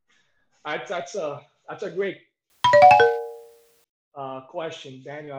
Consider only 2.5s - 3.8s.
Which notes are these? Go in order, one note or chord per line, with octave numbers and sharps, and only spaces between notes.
B5
D5
F#5
G#5
A#4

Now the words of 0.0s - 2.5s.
That's, that's, a, that's a great